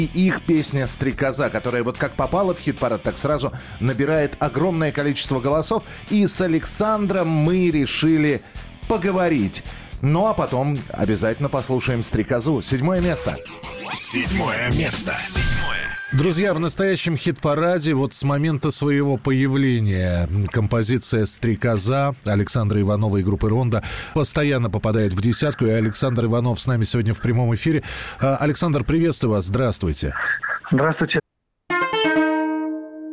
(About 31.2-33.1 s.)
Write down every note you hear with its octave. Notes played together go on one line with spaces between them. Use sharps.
F4
C5
A4
D#4
D#4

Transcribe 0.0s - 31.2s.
их песня «Стрекоза», которая вот как попала в хит-парад, так сразу набирает огромное количество голосов. И с Александром мы решили поговорить. Ну а потом обязательно послушаем «Стрекозу». Седьмое место. Седьмое место. Седьмое. Друзья, в настоящем хит-параде вот с момента своего появления композиция «Стрекоза» Александра Иванова и группы «Ронда» постоянно попадает в десятку, и Александр Иванов с нами сегодня в прямом эфире. А, Александр, приветствую вас, здравствуйте. Здравствуйте,